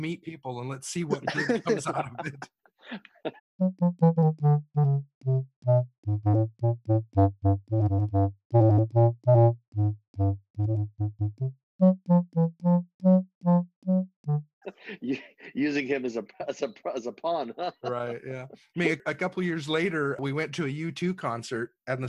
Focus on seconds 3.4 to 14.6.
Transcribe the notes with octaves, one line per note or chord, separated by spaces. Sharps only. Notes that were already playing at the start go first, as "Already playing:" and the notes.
F#3
F3
E3
E3
D#3
D3
D3
C#3
C3
B2
G#2
G#2
A2
A#2
A2
G2
G2
A2
G#2
G2
G#2
G2
A#2
A2
G#2
A2
A#2
B2
A#2
G#2
G2
G#2
A2
G#2
G#2
G#2
C3
F#3
F3
E3
F3
F#3
F3
F#3
D3